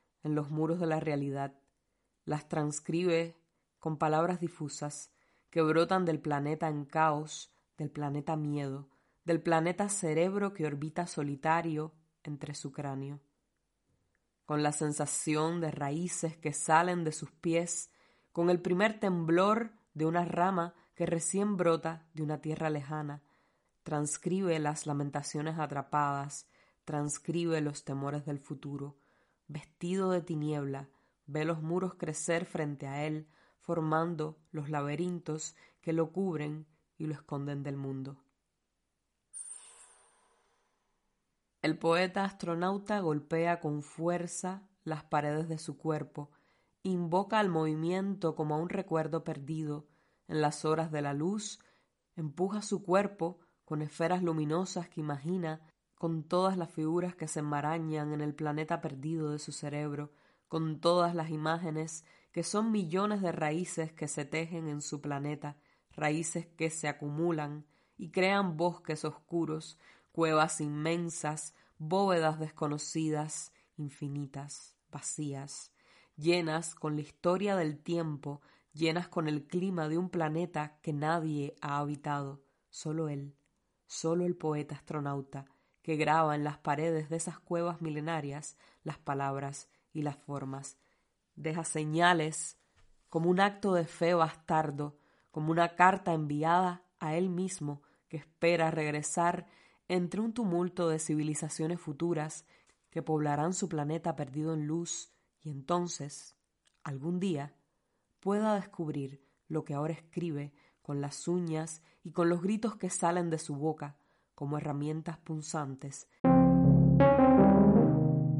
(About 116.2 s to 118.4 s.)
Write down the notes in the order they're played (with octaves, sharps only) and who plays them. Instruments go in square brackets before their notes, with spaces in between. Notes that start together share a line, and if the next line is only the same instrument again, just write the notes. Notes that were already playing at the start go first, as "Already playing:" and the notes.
[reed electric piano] C#2 C#3 F3 C4
C#2 C#3 F3
D#2 D#3 C#4
C4
D#2 D#3 G3
G#3
C3 D#3 A#3